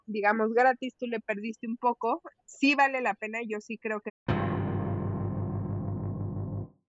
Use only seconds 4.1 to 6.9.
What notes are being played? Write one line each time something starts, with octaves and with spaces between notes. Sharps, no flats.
G#1 G2 C3 F3